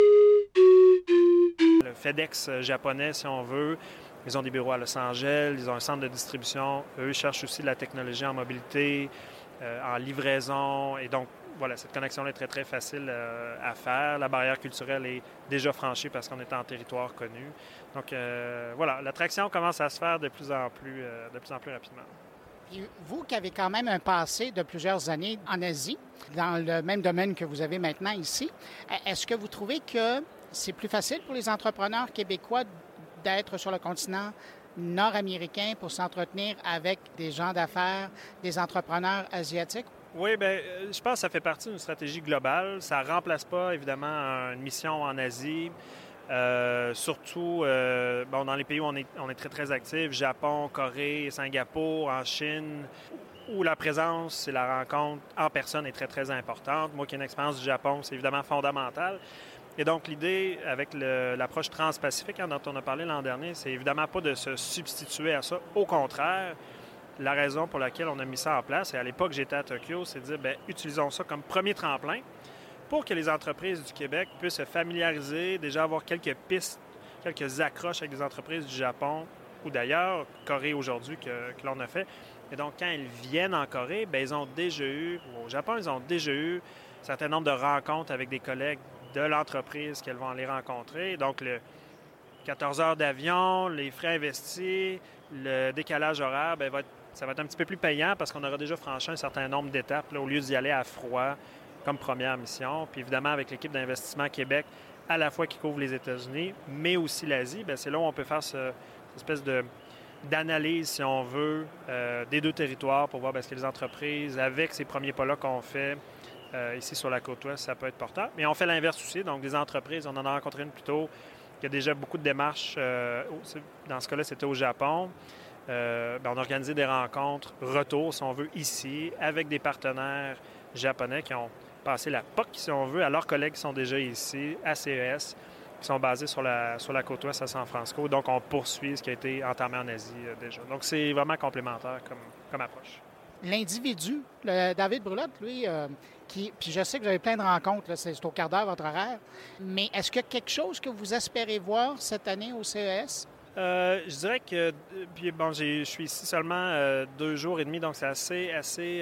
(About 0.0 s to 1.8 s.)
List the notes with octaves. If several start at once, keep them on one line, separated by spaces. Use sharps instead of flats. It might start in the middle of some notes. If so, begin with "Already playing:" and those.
Already playing: G#4
F#4
F4
E4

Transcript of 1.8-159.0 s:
le FedEx japonais, si on veut. Ils ont des bureaux à Los Angeles, ils ont un centre de distribution. Eux cherchent aussi de la technologie en mobilité, en livraison. Et donc, voilà, cette connexion-là est très, très facile euh, à faire. La barrière culturelle est déjà franchie parce qu'on est en territoire connu. Donc, euh, voilà, l'attraction commence à se faire de plus en plus, euh, de plus, en plus rapidement. vous qui avez quand même un passé de plusieurs années en Asie, dans le même domaine que vous avez maintenant ici, est-ce que vous trouvez que c'est plus facile pour les entrepreneurs québécois d'être sur le continent nord-américain pour s'entretenir avec des gens d'affaires, des entrepreneurs asiatiques? Oui, bien, euh, je pense que ça fait partie d'une stratégie globale. Ça ne remplace pas, évidemment, une mission en Asie. Euh, surtout euh, bon, dans les pays où on est, on est très, très actif, Japon, Corée, Singapour, en Chine, où la présence et la rencontre en personne est très, très importante. Moi qui ai une expérience du Japon, c'est évidemment fondamental. Et donc, l'idée avec l'approche transpacifique hein, dont on a parlé l'an dernier, c'est évidemment pas de se substituer à ça. Au contraire, la raison pour laquelle on a mis ça en place, et à l'époque j'étais à Tokyo, c'est de dire, bien, utilisons ça comme premier tremplin pour que les entreprises du Québec puissent se familiariser, déjà avoir quelques pistes, quelques accroches avec des entreprises du Japon ou d'ailleurs, Corée aujourd'hui, que, l'on a fait. Et donc, quand ils viennent en Corée, bien, ils ont déjà eu, au Japon, ils ont déjà eu un certain nombre de rencontres avec des collègues de l'entreprise qu'elles vont aller rencontrer. Donc, le 14 heures d'avion, les frais investis, le décalage horaire, bien, va être ça va être un petit peu plus payant parce qu'on aura déjà franchi un certain nombre d'étapes au lieu d'y aller à froid comme première mission. Puis évidemment, avec l'équipe d'investissement Québec, à la fois qui couvre les États-Unis, mais aussi l'Asie, ben, c'est là où on peut faire cette espèce de d'analyse, si on veut, euh, des deux territoires pour voir ben, ce que les entreprises, avec ces premiers pas-là qu'on fait euh, ici sur la côte ouest, ça peut être porteur. Mais on fait l'inverse aussi. Donc, des entreprises, on en a rencontré une plus tôt, qui a déjà beaucoup de démarches. Euh, dans ce cas-là, c'était au Japon. Euh, ben, on a organisé des rencontres, retour, si on veut, ici, avec des partenaires japonais qui ont passé la POC, si on veut, à leurs collègues qui sont déjà ici, à CES, qui sont basés sur la, sur la côte ouest à San Francisco. Donc, on poursuit ce qui a été entamé en Asie euh, déjà. Donc, c'est vraiment complémentaire comme, comme approche. L'individu, David Brulotte, lui, euh, qui, puis je sais que vous avez plein de rencontres, c'est au quart d'heure votre horaire, mais est-ce qu'il y a quelque chose que vous espérez voir cette année au CES? Euh, je dirais que puis bon, je suis ici seulement euh, deux jours et demi, donc c'est assez, assez